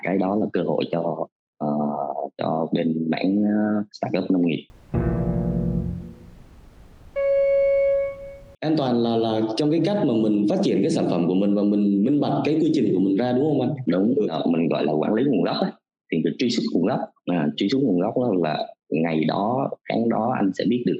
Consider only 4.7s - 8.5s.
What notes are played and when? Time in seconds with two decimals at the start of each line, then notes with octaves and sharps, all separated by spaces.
4.94 F1 A#1 A#2 E3
7.16 C#5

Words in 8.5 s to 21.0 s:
An toàn là là trong cái cách mà mình phát triển cái sản phẩm của mình và mình minh bạch cái quy trình của mình ra đúng không anh? Đúng uh, mình gọi là quản lý nguồn gốc ấy. thì được truy xuất nguồn gốc. À, truy xuất nguồn gốc đó là ngày đó tháng đó anh sẽ biết được